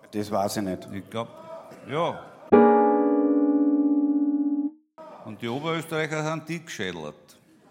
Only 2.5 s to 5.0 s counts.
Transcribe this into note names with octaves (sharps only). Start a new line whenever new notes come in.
A#3 C#4 D4 G#4 A#4 B4